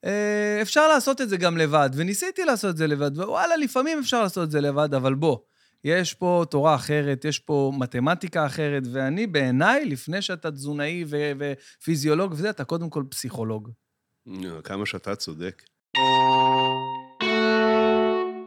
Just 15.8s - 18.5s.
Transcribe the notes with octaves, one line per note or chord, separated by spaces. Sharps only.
C3 A#5
A3 F#4